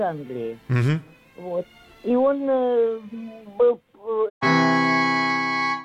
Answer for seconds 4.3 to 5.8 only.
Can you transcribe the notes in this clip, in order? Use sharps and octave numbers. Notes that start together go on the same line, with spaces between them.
C3 E3 G#5 B5 C#6